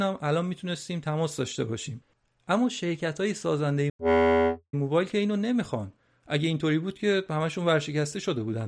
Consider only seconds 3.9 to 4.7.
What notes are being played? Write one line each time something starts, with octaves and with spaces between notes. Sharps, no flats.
E2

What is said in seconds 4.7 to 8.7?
موبایل که اینو نمی‌خوان. اگه اینطوری بود که همشون ورشکسته شده بودن